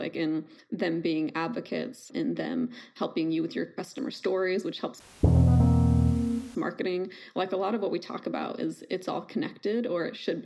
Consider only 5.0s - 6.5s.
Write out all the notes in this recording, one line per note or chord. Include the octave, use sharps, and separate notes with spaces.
E2 B2 C#4
C4
B3
A#3 C4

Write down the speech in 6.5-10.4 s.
marketing. Like a lot of what we talk about is it's all connected or it should